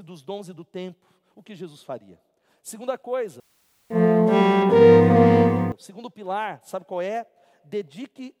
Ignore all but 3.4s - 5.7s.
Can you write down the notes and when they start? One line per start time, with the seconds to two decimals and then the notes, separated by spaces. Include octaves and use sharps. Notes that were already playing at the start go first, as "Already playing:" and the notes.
3.91 F3 A3
4.28 F#3 G3
4.72 G#2 F3 B3 A#4
5.07 A#3